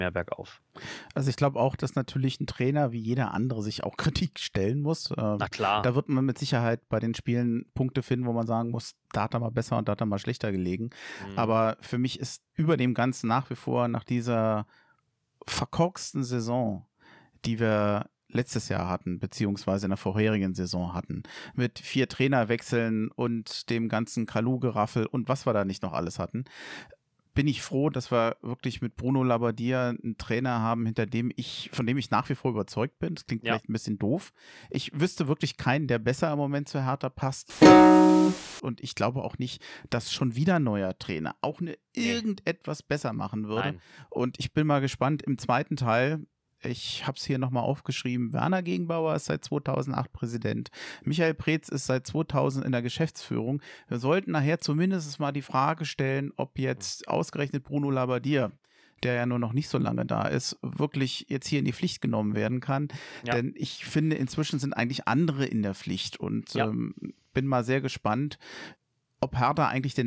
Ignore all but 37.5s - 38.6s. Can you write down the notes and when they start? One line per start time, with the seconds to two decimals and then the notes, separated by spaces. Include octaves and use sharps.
37.62 F#3 D#4